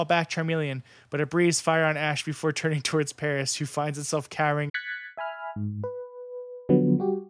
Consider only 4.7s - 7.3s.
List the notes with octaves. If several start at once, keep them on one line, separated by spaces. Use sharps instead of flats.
F#6 G#6 A6 B6 C#7
E5 G#5 B5 F6
G#2
B4
D3 F3 F#3 B3
G3 F#4 G4